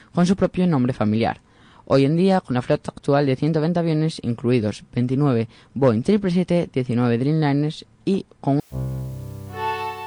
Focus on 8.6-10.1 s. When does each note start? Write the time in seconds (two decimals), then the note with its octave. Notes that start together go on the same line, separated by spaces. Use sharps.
8.72 C2
9.07 G2
9.52 F#4 A4 A5